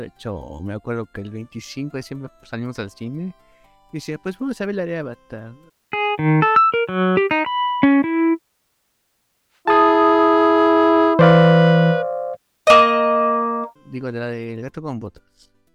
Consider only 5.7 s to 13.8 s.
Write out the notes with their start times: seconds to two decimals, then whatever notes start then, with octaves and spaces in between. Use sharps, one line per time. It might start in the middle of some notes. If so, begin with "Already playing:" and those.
5.93 G#4
6.19 D#3
6.42 A4
6.56 E6
6.74 A#4
6.89 F#3
7.17 G4
7.31 D#4
7.46 B5
7.83 C#4
8.04 E4
9.67 E4 G#4 A5 D#6
11.19 E3 B4 C5 D5 F5
12.67 A#3 D#5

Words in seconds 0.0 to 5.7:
De hecho, me acuerdo que el 25 de diciembre salimos al cine y decía, pues vamos a ver la de Avatar.